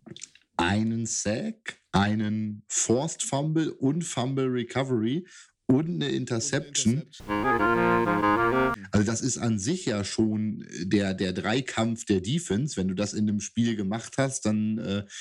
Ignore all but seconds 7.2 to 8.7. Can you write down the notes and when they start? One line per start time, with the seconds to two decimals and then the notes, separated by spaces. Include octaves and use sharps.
7.29 G#2
7.44 C3 G#4
7.51 A#2
7.59 G#2 F4
7.66 A#2
7.75 F3
8.06 G#2 F3
8.22 G#2 G#3
8.37 A#2 A#3
8.53 C3 A#3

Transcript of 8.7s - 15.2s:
Also das ist an sich ja schon der, der Dreikampf der Defense. Wenn du das in einem Spiel gemacht hast, dann, äh,